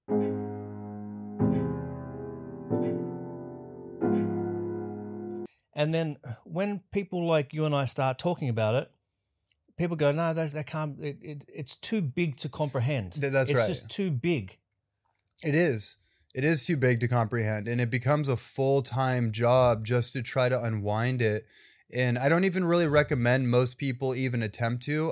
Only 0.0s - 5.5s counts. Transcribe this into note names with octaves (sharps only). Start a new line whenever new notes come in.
G#2 G#3 C4 G#4
E2 C3 G#3 C4 G#4
C3 F3 B3 D4 A4
G#2 F3 B3 F4 G#4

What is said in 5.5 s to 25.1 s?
And then when people like you and I start talking about it, people go, no, that, that can't, it, it, it's too big to comprehend. Th- that's it's right. just too big. It is. It is too big to comprehend, and it becomes a full time job just to try to unwind it. And I don't even really recommend most people even attempt to.